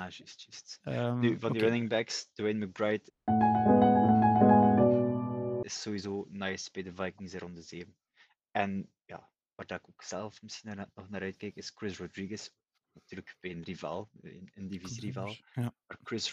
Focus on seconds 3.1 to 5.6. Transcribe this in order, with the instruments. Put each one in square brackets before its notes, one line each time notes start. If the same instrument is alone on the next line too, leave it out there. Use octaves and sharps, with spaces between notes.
[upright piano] A2 F#5
G#5
F#5
G#3 B3 G#5
F#5
G#5
A2
F#5
G#5
F#5
G#3 B3
G#5
F#5
B2 D5